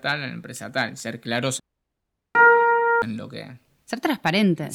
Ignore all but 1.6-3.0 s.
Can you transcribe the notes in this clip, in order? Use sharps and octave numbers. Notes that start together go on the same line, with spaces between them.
A#4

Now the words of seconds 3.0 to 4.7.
en lo que... Ser transparentes.